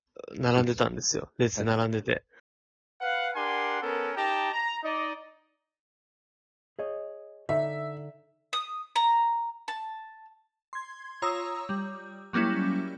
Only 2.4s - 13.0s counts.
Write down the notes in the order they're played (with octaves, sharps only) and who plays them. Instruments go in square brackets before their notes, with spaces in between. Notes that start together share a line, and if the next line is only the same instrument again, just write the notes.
[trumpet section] B4 F5 F#5
D4 G4 A#4 F#5 G#5 C6
B3 C#4 A4 A#4
D#4 G4 G5 A5 A#5
A#5
D#4 D5 D#5
[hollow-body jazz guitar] G#4 C#5 D#5
[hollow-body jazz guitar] D3 D#4 A4 [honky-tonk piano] E5
[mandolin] D#6
A#5
A5
[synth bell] C6 G#6
F4 C#5 A#5 D#6 E6
G3
F#3 G3 A#3 C#4 E4